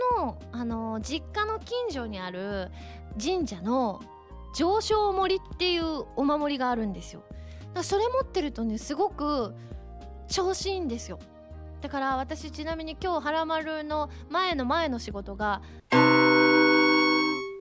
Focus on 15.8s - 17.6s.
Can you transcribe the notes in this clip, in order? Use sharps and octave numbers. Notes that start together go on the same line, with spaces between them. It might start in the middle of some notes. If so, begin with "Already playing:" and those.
C3 D#4 B4 C#6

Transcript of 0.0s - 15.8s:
のあの実家の近所にある神社の上昇森っていうお守りがあるんですよ。それ持ってるとねすごく調子いいんですよだから私ちなみに今日「はらまる」の前の前の仕事が